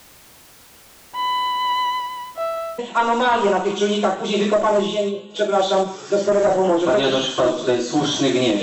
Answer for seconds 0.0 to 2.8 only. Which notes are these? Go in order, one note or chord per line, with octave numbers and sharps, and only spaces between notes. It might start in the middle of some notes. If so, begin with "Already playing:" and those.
B5
E5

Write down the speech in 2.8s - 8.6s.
anomalie na tych czujnikach, później wykopane z ziemi, przepraszam, kolega pomoże. Pan Janusz tutaj słuszny gniew.